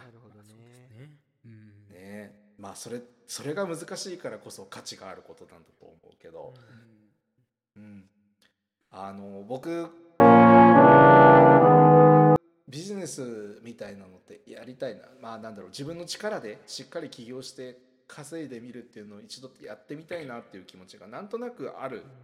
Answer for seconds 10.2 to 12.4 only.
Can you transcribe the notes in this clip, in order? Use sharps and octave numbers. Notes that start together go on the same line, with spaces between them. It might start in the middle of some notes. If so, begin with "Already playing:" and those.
Already playing: A#2 F3 A#3 C#4
C#3 E3 G3 A#3 D4
D#3 G#3 B3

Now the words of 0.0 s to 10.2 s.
なるほどね。ね。うん。ね。まあそれそれが難しいからこそ価値があることなんだと思うけど、うん、あの僕